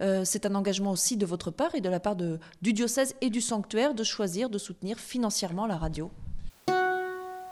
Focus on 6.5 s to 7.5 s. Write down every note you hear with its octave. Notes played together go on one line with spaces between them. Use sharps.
F#4